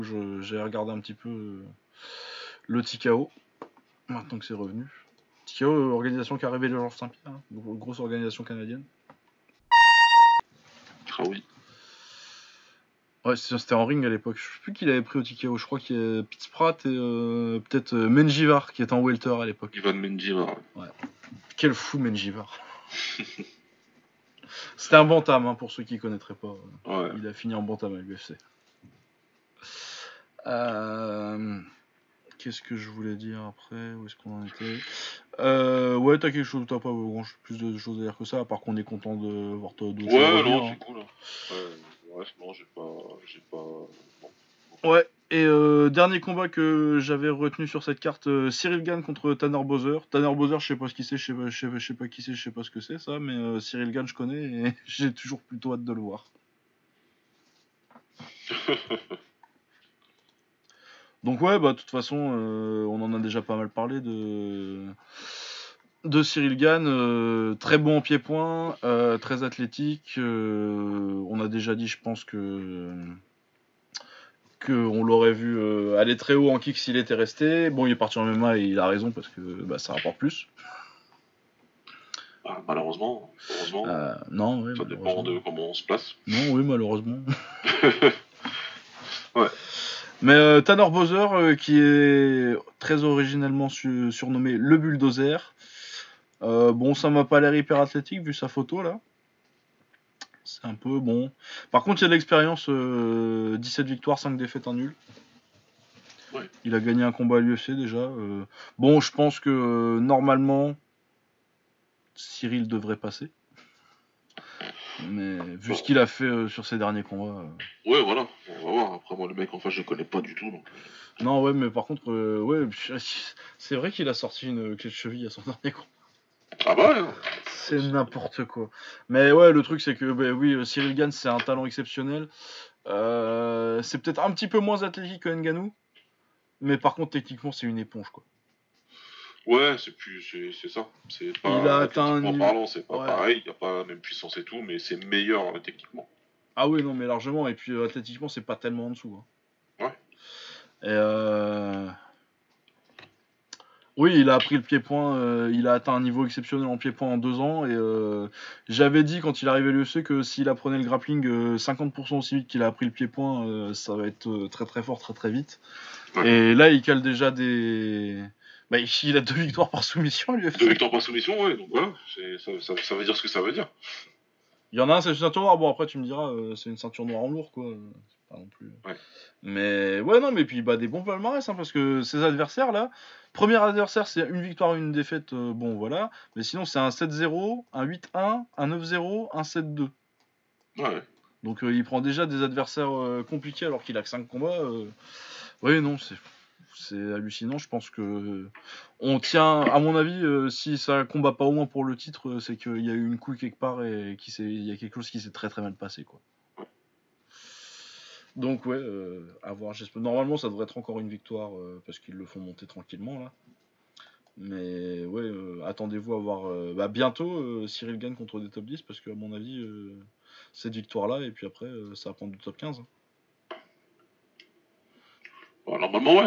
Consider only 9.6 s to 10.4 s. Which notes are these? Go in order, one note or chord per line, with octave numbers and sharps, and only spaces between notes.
A#5